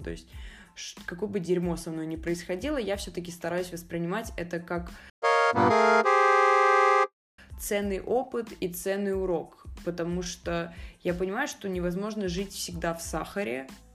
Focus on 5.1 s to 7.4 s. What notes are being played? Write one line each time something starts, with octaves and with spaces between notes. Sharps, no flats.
A#4 C#5 D#5 F5
G2 A#2 A#3 B3
A3 G#4 A#4 F5
G4 G#4 C5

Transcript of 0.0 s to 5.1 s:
То есть какое бы дерьмо со мной ни происходило, я все-таки стараюсь воспринимать это как